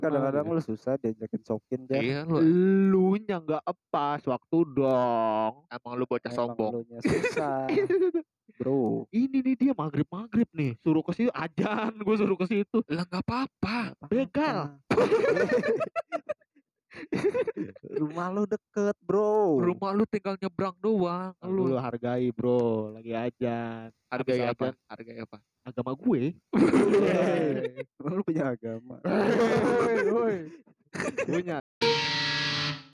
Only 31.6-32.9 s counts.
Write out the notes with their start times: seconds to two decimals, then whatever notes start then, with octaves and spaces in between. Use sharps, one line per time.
31.82 D3 C#4 A#4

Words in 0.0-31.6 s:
kadang-kadang gitu. lu susah diajakin sokin Jar. iya lu lu nya nggak pas waktu dong. emang lu bocah Emang sombong elunya susah. Bro. Ini nih dia maghrib maghrib nih, suruh ke situ ajan, gue suruh ke situ. lah nggak apa-apa Begal. Rumah lu deket, Bro. rumah lu tinggal nyebrang doang Lu, lu hargai bro, lagi ajan. harga habis apa ajan. harga apa Agama gue. Lu punya agama. Punya